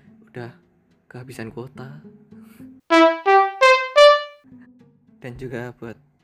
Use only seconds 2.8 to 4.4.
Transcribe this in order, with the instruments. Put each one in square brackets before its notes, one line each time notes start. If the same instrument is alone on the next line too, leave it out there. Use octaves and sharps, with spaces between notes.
[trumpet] E4
G4
C5
D5